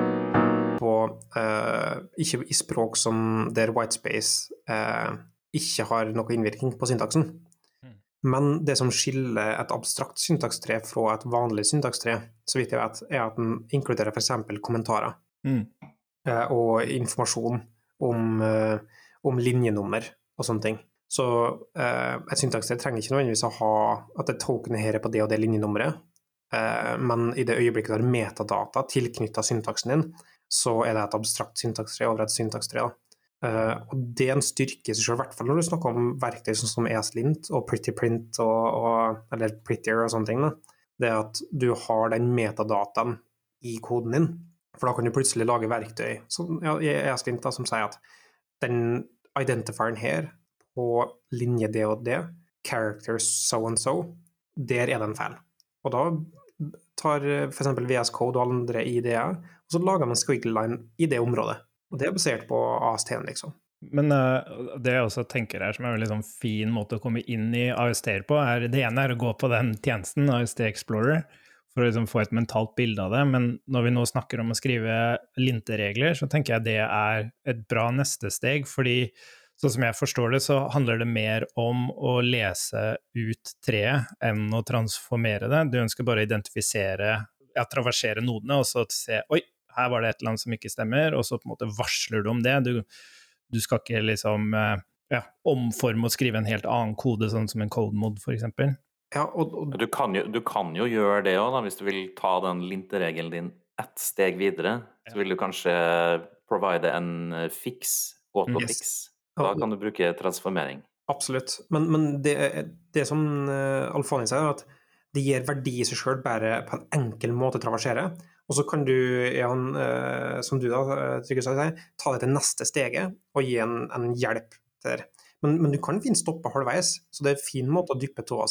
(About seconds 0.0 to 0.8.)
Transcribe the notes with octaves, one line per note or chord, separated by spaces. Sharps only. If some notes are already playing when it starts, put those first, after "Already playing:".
Already playing: A#2 F#3 B3 D#4
A#2 F#3 B3 D#4